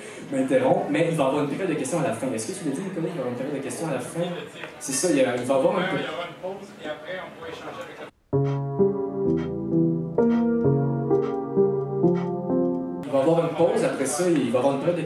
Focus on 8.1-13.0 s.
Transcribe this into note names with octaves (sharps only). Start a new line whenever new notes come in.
C#3
G3
E2
E3
A#3
C#3
G4
G3
F3
C4